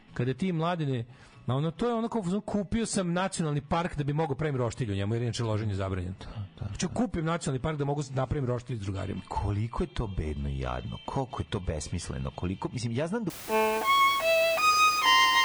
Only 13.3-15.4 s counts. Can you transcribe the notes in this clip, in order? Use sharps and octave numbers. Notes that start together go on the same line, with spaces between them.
A3
C#6
E5
D#6
A#5 C6